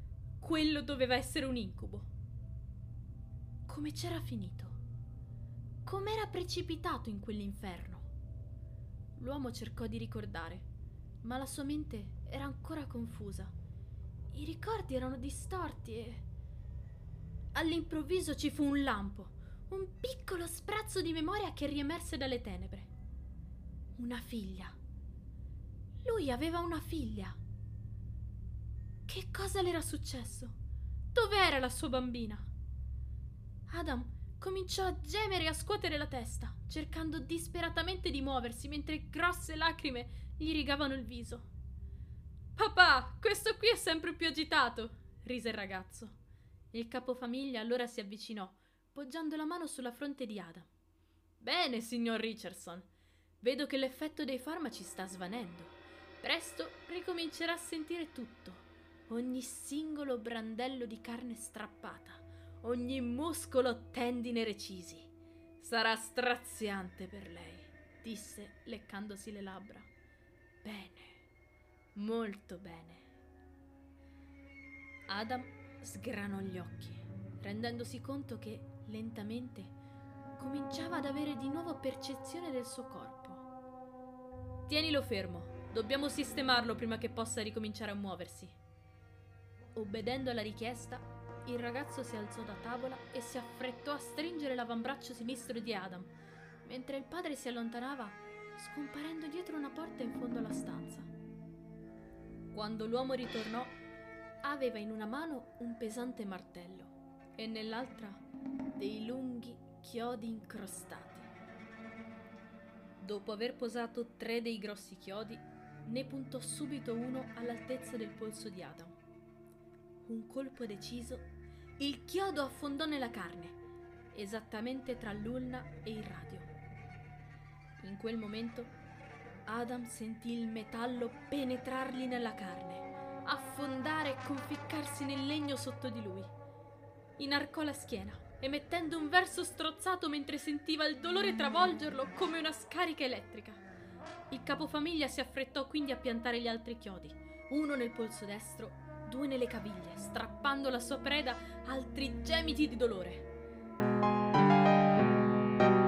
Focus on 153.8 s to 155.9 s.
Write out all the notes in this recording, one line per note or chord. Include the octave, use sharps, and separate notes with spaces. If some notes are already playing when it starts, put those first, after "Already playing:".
Already playing: B2 G#3
G#5 C6
D3 G3 G5 B5
F5 G#5
D#5 G5
B2 G#3
B2 G3 D#5 G5